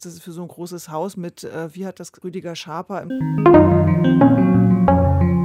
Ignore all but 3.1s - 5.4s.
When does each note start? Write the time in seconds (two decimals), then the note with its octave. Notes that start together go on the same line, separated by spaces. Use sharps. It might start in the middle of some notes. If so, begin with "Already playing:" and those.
Already playing: C4
3.21 D#3
3.38 G#3
3.46 F4
3.54 F#2 D#4
3.71 D#3
3.87 F3
4.04 C4
4.21 A#2 C#4
4.38 F#3
4.54 A#2
4.71 F3
4.88 F2 C#4
5.05 C#3
5.21 F3